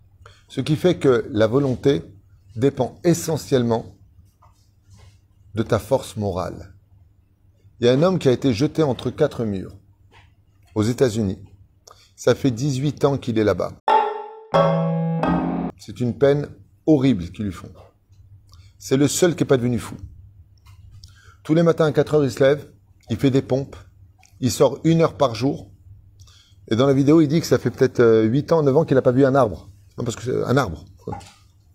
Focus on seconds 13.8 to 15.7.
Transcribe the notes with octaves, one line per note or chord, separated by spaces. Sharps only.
G#4 A4 A5
E3 C5 C#5 E5
C#2 F3 C4 D#4